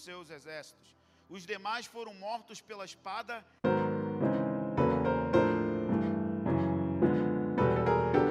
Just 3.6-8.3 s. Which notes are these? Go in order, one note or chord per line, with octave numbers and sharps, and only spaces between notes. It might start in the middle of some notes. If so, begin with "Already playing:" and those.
G#2 D#3 F#3 B3 A#4 C5
C#3 E3 G#3 C4 D#4
E2 C#3 F#3 A#3 A4 B4
A#4 C5
A2 F3 A3 D4 A#4 C5
G2 E3 A3
F#2 C#3 E3
D3 F3 G#3 B3
E2 B2 G3 A4 B4
A4
G#4 A#4
D3 F#3 B3 D4 G4 A4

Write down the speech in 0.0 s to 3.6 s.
seus exércitos. Os demais foram mortos pela espada